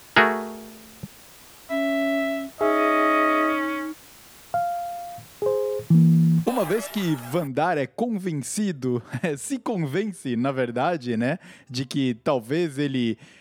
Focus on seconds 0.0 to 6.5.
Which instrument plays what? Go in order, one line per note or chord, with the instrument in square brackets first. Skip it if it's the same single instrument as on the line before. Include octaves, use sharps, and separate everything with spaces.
[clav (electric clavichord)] A3 F#4 G#4 A#4
[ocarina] C#4 [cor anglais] E5
[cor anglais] C#4 [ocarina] D#4 [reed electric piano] G#4 E5 [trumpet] D#5
[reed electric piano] F5
G#4 C5
E3 A#3